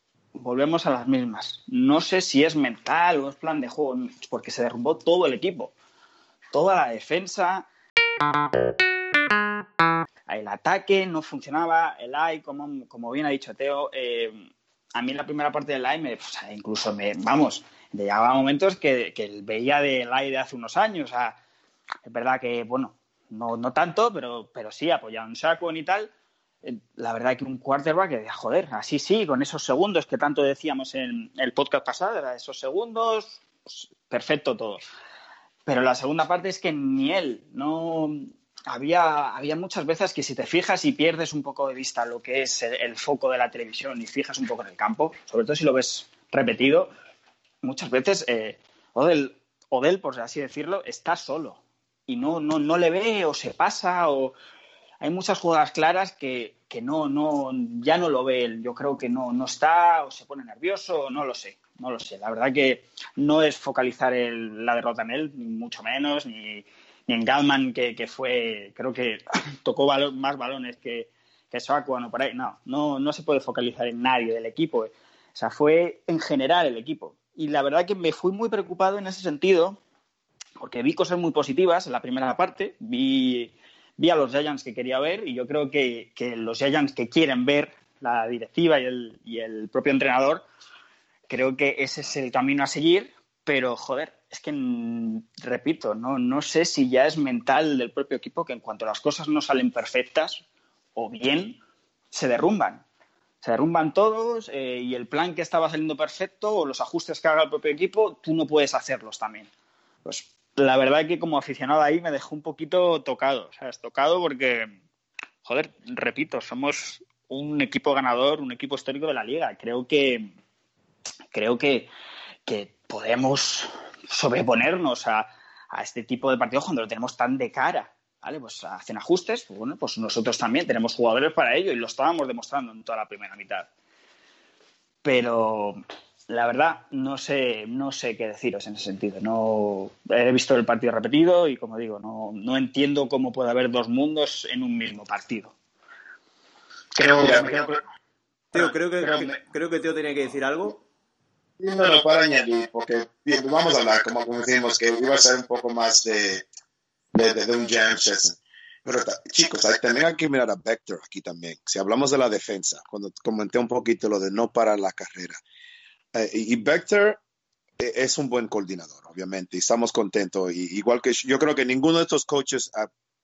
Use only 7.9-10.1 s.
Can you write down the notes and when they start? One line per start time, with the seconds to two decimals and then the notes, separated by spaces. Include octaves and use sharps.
7.97 A#4
8.20 D3
8.34 D3
8.53 B1
8.80 F#4
9.14 D4
9.30 G#3
9.79 E3